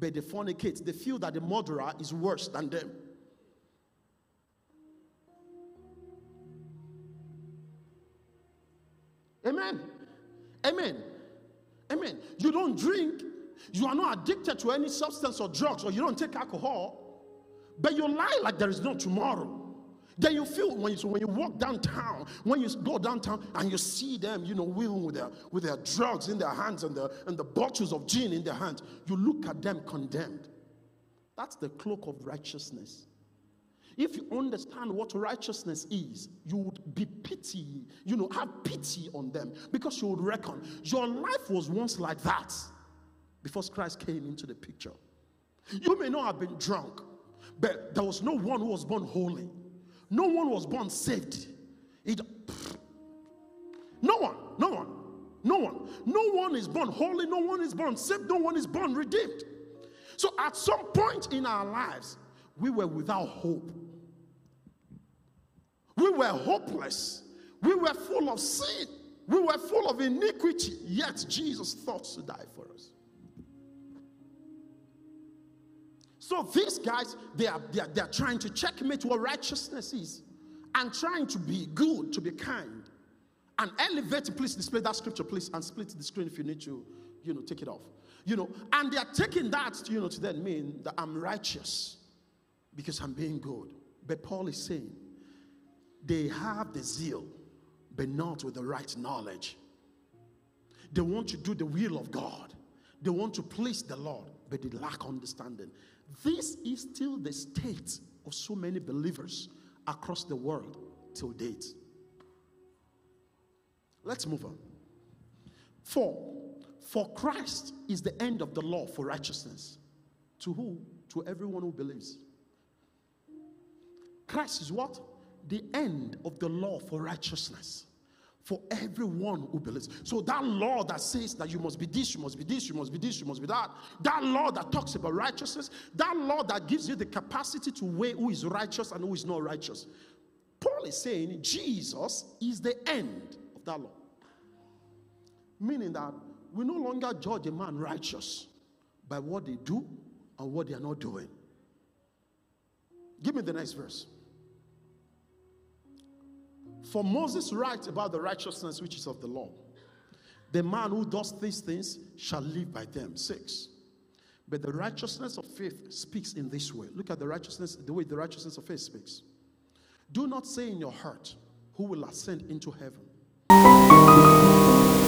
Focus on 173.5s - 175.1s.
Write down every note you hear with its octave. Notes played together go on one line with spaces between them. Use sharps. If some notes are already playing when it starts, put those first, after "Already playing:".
Already playing: G3 A#5
C4 B5
D#3 C#6
D#6
D#3
D#6
G3
C4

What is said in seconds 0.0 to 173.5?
but they fornicate. They feel that the murderer is worse than them. Amen. Amen. Amen. You don't drink, you are not addicted to any substance or drugs, or you don't take alcohol, but you lie like there is no tomorrow. Then you feel when you, when you walk downtown, when you go downtown and you see them, you know, with their, with their drugs in their hands and the, and the bottles of gin in their hands, you look at them condemned. That's the cloak of righteousness. If you understand what righteousness is, you would be pity, you know, have pity on them because you would reckon your life was once like that before Christ came into the picture. You may not have been drunk, but there was no one who was born holy. No one was born saved. It, no one, no one, no one. No one is born holy, no one is born saved, no one is born redeemed. So at some point in our lives, we were without hope. We were hopeless. We were full of sin. We were full of iniquity. Yet Jesus thought to die for us. So these guys, they are, they are, they are trying to checkmate what righteousness is and trying to be good, to be kind. And elevate, please display that scripture, please, and split the screen if you need to, you know, take it off. You know, and they are taking that, you know, to then mean that I'm righteous because I'm being good. But Paul is saying they have the zeal, but not with the right knowledge. They want to do the will of God. They want to please the Lord, but they lack understanding. This is still the state of so many believers across the world till date. Let's move on. Four, for Christ is the end of the law for righteousness. To who? To everyone who believes. Christ is what? The end of the law for righteousness for everyone who believes. So that law that says that you must be this, you must be this, you must be this, you must be that, that law that talks about righteousness, that law that gives you the capacity to weigh who is righteous and who is not righteous. Paul is saying Jesus is the end of that law. Meaning that we no longer judge a man righteous by what they do and what they are not doing. Give me the next verse. For Moses writes about the righteousness which is of the law. The man who does these things shall live by them. Six. But the righteousness of faith speaks in this way. Look at the righteousness, the way the righteousness of faith speaks. Do not say in your heart, Who will ascend into heaven?